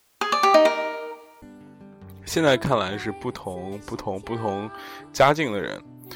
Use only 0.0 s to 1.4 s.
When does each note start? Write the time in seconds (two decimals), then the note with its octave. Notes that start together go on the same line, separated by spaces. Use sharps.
0.21 G#4
0.32 D5
0.43 G4
0.54 D#4
0.65 A#4